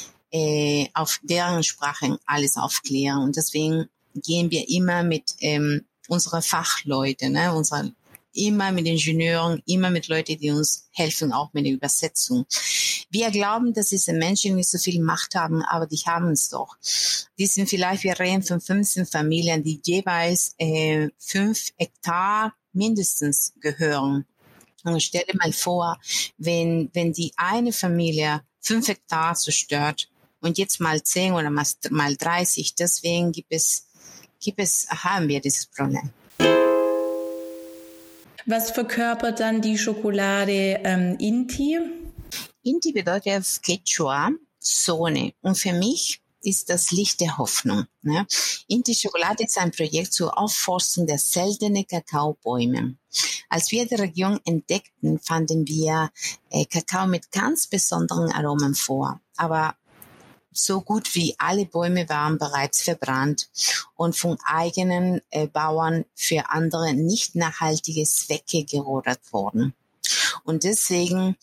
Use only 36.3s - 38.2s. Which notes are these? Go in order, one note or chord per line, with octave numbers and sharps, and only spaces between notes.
E4 G#4 A4 C5